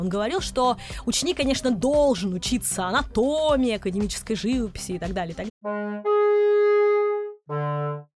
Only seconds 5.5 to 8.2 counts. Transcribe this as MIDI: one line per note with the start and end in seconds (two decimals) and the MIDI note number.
5.65 5.94 56
6.05 7.31 68
7.49 7.96 50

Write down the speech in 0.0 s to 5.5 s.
Он говорил, что ученик, конечно, должен учиться анатомии, академической живописи и так далее, и так